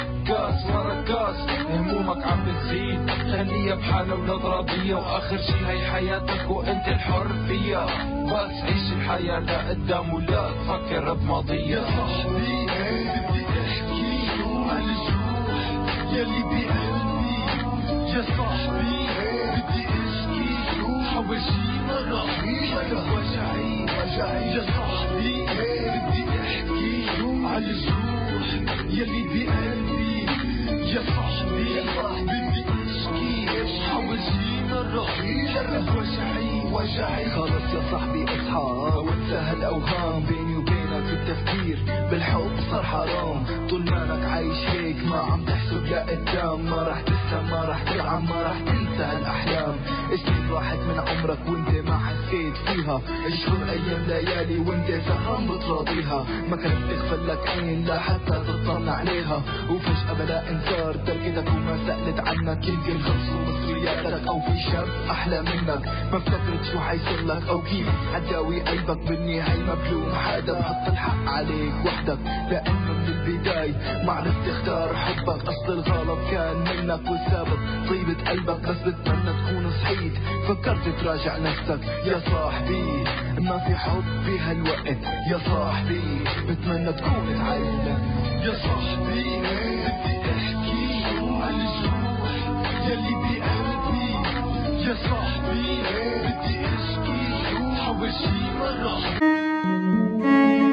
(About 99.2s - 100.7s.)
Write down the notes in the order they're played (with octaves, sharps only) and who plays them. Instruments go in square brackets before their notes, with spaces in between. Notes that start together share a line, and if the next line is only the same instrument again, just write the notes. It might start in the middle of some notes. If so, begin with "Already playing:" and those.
Already playing: [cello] D#4
[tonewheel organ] F#3
A3
[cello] C#4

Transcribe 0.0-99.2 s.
كاس ورا كاس همومك عم بتزيد. خليها بحالها ولاد راضية وآخر شي هي حياتك وأنت الحر فيها. بس عيش الحياة لقدام ولا تفكر بماضيها. يا صاحبي يلي بقلبي يا صاحبي بدي إشكي. حاول شي مرة وجعي وجعي يا صاحبي بدي أحكي عن الجروح يلي بقلبي يا صاحبي بدي إشكي. حاول شي مرة وجعي وجعي خلص يا صاحبي اصحى وانسى هالاوهام بيني وبينك التفكير. صار حرام. طول ما انك عايش هيك ما عم تحسب لقدام. ما راح تسلم ما راح تلعب ما راح تنسى هالأحلام. سنين راحت من عمرك وانت ما حسيت فيها. اشهر أيام ليالي وانت سهران بتراضيها. ما كانت تغفل لك عين لا حتى تطلع عليها. وفجأة بلا انكار تركتك وما سألت عنك يمكن خلصوا مصرياتك أو في شاب أحلى منك ما افتكرت شو حيصير لك. أو كيف؟ حتداوي قلبك بالنهاية مبلوم. حدا بحط الحق عليك وحدك لأنه من البداية ما عرفت تختار حبك. أصل الغلط كان منك والسبب طيبة قلبك. بس بتمنى تكون صحيت فكرت تراجع نفسك. يا صاحبي ما في حب بهالوقت يا صاحبي بتمنى تكون تعلم يا صاحبي بدي يا صاحبي بدي أشكي حاول شي مرة